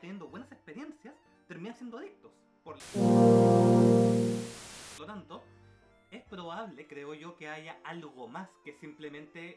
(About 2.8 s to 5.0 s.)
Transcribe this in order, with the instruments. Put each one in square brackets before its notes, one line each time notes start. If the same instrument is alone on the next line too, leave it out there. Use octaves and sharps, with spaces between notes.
[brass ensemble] A#2 F3 G3 A#3